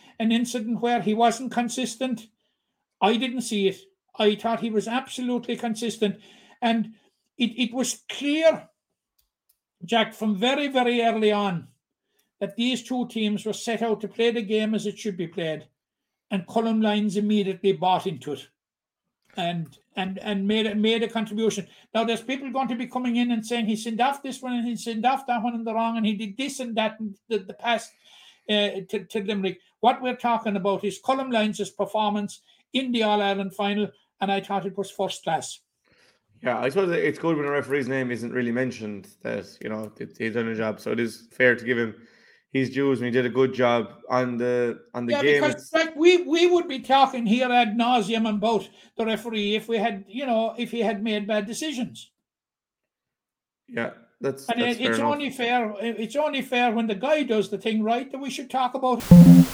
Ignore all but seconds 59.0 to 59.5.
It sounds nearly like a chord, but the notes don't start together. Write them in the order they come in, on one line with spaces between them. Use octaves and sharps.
F3 E3 B3 C4